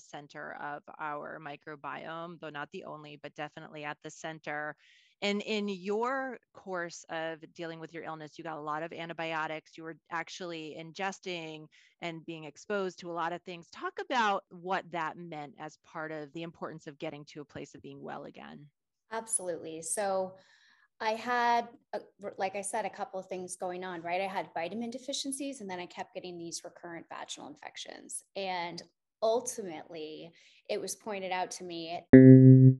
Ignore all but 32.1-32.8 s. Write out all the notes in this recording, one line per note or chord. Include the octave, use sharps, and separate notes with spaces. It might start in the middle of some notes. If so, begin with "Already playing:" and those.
C3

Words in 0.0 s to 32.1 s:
center of our microbiome, though not the only, but definitely at the center. And in your course of dealing with your illness, you got a lot of antibiotics. You were actually ingesting and being exposed to a lot of things. Talk about what that meant as part of the importance of getting to a place of being well again. Absolutely. So, I had, a, like I said, a couple of things going on, right? I had vitamin deficiencies, and then I kept getting these recurrent vaginal infections. And ultimately, it was pointed out to me